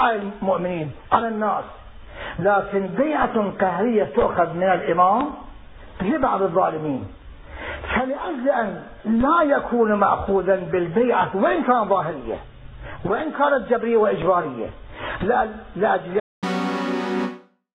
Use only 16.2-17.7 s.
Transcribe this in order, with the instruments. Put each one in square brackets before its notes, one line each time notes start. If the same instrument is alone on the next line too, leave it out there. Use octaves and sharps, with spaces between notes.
[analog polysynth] F#3 G3 B3 C#4 F#4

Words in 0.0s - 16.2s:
على المؤمنين على الناس. لكن بيعة قهرية تؤخذ من الإمام لبعض الظالمين. فلأجل أن لا يكون مأخوذا بالبيعة وإن كان ظاهرية وإن كانت جبرية وإجبارية لأجل